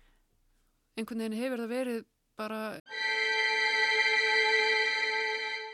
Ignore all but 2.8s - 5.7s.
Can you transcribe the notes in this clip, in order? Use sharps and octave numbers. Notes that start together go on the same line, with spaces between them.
A4 G6 B6 C7 D7